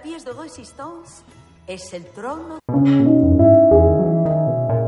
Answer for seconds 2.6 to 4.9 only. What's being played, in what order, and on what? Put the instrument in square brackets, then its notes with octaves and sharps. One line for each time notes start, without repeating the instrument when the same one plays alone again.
[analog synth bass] B2
[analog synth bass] C#3 [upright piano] C#4
[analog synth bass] A#2
[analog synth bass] B2 [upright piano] D#4
[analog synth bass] E2
F#2
[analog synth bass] G#2 [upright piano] E4
[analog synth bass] E2 [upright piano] G#4
[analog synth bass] D#3
F#3
E3
D#3
B2
A#2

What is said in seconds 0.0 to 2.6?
pièce de resistance es el trono